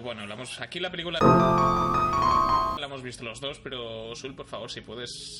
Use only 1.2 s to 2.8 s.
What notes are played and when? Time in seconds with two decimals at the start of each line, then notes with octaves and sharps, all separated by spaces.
1.21 C3 F3 A3 D#6
1.40 D6
1.58 C#6
1.76 D6
1.94 D#6
2.13 C#6
2.22 C6
2.31 C#6
2.49 C6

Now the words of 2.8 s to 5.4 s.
la hemos visto los dos, pero Sul, por favor, si puedes